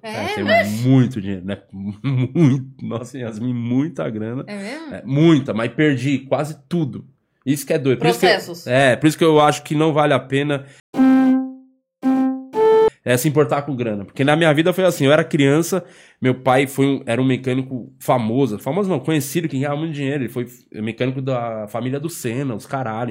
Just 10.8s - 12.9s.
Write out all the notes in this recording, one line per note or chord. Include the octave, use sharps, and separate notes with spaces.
C4
C4
A4